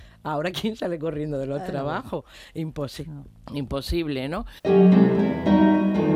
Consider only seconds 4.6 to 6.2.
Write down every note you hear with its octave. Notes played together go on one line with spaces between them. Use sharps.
F#3 G3 C#4 G4 A4 D#5
C3 G#3 C4 E4 A4
E2 E4
G3 D#4 F#4 D#5 E5
D#5
E2 D#3 A3 F4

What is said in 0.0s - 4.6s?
Ahora, ¿quién sale corriendo de los trabajos? Imposible, imposible, ¿no?